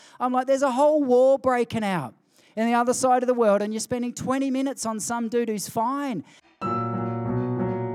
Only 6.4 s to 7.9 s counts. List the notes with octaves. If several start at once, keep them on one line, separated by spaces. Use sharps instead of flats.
A#2 F#3 E6
A#2 F#3
B2 F#3
A#2 F#3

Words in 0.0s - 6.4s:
I'm like, there's a whole war breaking out in the other side of the world and you're spending 20 minutes on some dude who's fine.